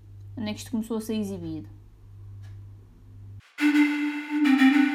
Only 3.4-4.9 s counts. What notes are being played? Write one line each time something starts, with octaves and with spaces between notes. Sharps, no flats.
D4
D4
C4
C4
D4